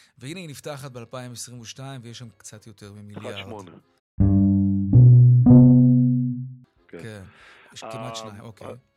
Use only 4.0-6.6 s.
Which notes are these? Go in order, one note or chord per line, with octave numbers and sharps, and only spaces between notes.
G2
B2 C#4
C3 B3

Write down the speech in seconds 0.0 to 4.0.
והנה היא נפתחת ב-2022 ויש שם קצת יותר ממיליארד. כמעט שמונה.